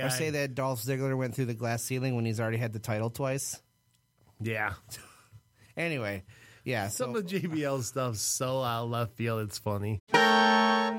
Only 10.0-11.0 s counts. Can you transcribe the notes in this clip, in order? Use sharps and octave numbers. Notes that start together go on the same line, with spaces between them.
A3 A4 A#4 C#5 G5 C#6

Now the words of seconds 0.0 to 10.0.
or say that Dolph Ziggler went through the glass ceiling when he's already had the title twice. yeah. Anyway, yeah. Some So of the JBL stuff's so out of left field. It's funny.